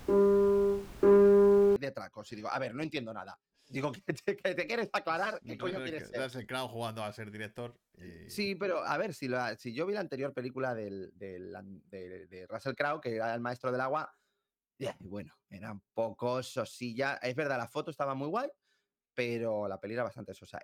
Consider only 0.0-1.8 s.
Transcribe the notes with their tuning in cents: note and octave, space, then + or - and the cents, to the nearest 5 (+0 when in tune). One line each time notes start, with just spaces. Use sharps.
G3 +35
G3 +45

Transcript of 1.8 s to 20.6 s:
de atracos, y digo, a ver, no entiendo nada. Digo, que te, que te quieres aclarar qué coño Entonces, quieres que ser. Russell Crowe jugando a ser director. y- Sí, pero a ver, si, la- si yo vi la anterior película del, de, de Russell Crowe, que era el maestro del agua, y bueno, era un poco sosilla. Es verdad, la foto estaba muy guay, pero la peli era bastante sosa.